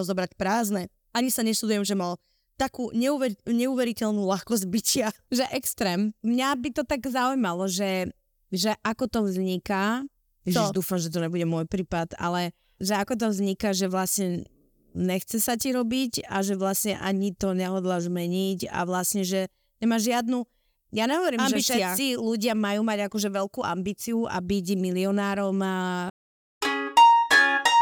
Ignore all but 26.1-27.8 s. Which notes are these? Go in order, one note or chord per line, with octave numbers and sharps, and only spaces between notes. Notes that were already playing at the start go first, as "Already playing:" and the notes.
C#4 G#4
A#5
C#4 F4 G#4 G#5
A#5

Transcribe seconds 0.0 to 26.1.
zobrať prázdne. Ani sa neštudujem, že mal takú neuver- neuveriteľnú ľahkosť bytia. Že extrém. Mňa by to tak zaujímalo, že, že ako to vzniká. Ježiš, dúfam, že to nebude môj prípad, ale že ako to vzniká, že vlastne nechce sa ti robiť a že vlastne ani to nehodláš meniť a vlastne, že nemáš žiadnu ja nehovorím, Ambícia. že všetci ľudia majú mať akože veľkú ambíciu a byť milionárom a,